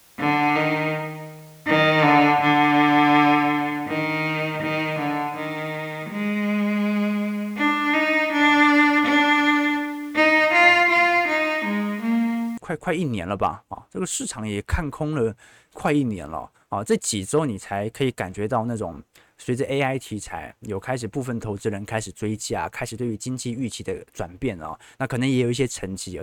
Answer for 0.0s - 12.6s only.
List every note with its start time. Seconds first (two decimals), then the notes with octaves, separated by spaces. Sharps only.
0.19 D3
0.56 D#3
1.66 D#3
2.03 D3
2.41 D3
3.88 D#3
4.62 D#3
4.99 D3
5.36 D#3
6.10 G#3
7.58 D4
7.94 D#4
8.32 D4
9.06 D4
10.16 D#4
10.53 F4
10.90 F4
11.27 D#4
11.65 G#3
12.02 A#3